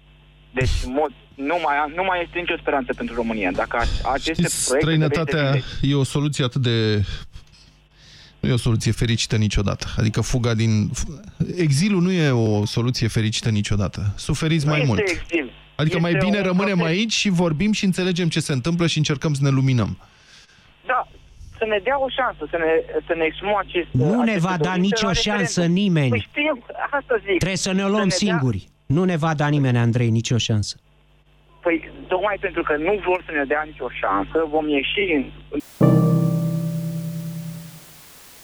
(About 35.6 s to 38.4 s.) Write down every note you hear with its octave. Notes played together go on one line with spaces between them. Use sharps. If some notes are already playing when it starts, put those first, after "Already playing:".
C2 D#3 E3 D5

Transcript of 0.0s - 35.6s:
Deci mod, nu, mai, am- nu mai este nicio speranță pentru România. Dacă a- aceste Știți, proiecte de legi străinătatea devin legi- e o soluție atât de... Nu e o soluție fericită niciodată. Adică fuga din... Exilul nu e o soluție fericită niciodată. Suferiți Nu mai este mult. exil. Adică mai Este bine un rămânem protest. aici și vorbim și înțelegem ce se întâmplă și încercăm să ne luminăm. Da, să ne dea o șansă, să ne, să ne exprimăm acest... Nu ne aceste va da dorințe nicio la șansă referendum. nimeni. Păi știm, asta zic. Trebuie să ne o Să luăm ne dea- singuri. Nu ne va da nimeni, Andrei, nicio șansă. Păi, tocmai pentru că nu vor să ne dea nicio șansă, vom ieși în, în